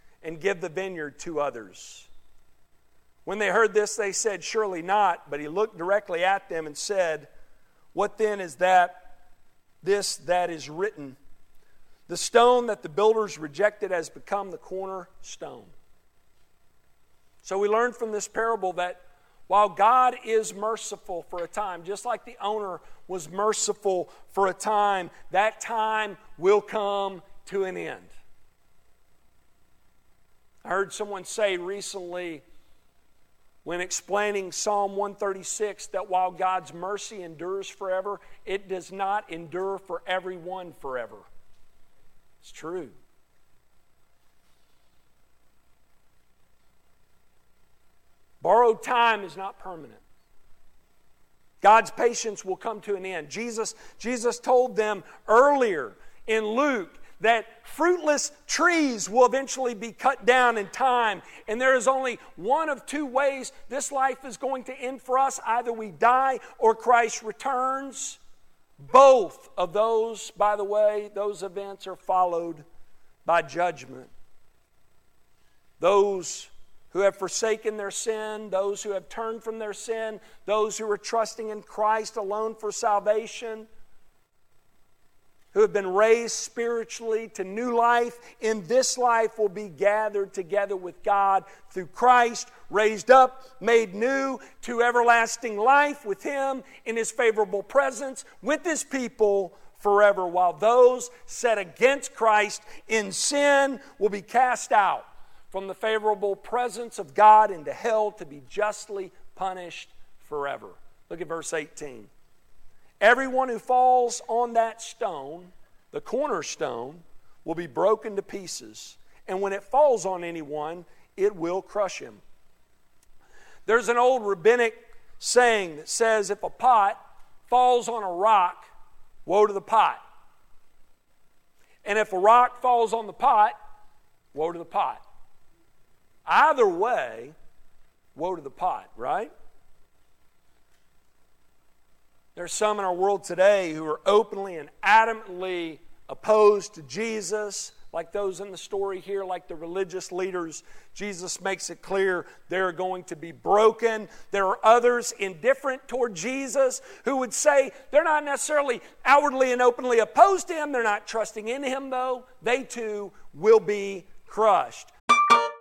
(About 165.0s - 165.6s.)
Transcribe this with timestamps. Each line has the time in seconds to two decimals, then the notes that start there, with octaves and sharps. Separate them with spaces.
165.09 D6
165.30 A#4 D6
165.34 D5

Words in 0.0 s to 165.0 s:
and give the vineyard to others. When they heard this, they said, Surely not. But he looked directly at them and said, What then is that, this that is written? The stone that the builders rejected has become the cornerstone. So we learn from this parable that while God is merciful for a time, just like the owner was merciful for a time, that time will come to an end. I heard someone say recently, when explaining Psalm 136 that while God's mercy endures forever, it does not endure for everyone forever. It's true. Borrowed time is not permanent. God's patience will come to an end. Jesus, Jesus told them earlier in Luke that fruitless trees will eventually be cut down in time. And there is only one of two ways this life is going to end for us either we die or Christ returns. Both of those, by the way, those events are followed by judgment. Those who have forsaken their sin, those who have turned from their sin, those who are trusting in Christ alone for salvation who have been raised spiritually to new life in this life will be gathered together with God through Christ, raised up, made new to everlasting life with Him in His favorable presence with His people forever, while those set against Christ in sin will be cast out from the favorable presence of God into hell to be justly punished forever. Look at verse 18. Everyone who falls on that stone, the cornerstone, will be broken to pieces, And when it falls on anyone, it will crush him. There's an old rabbinic saying that says if a pot falls on a rock, woe to the pot. And if a rock falls on the pot, woe to the pot. Either way, woe to the pot, right? There's some in our world today who are openly and adamantly opposed to Jesus, like those in the story here, like the religious leaders. Jesus makes it clear they're going to be broken. There are others indifferent toward Jesus who would say they're not necessarily outwardly and openly opposed to him, they're not trusting in him, though. They too will be crushed.